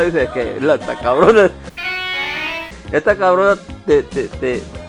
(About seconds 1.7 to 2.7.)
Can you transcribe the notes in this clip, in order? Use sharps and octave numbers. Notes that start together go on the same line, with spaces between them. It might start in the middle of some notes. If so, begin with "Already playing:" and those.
F4
F#4
C#4
D4
D#4
E4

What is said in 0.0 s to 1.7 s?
Dice que la, esta cabrona,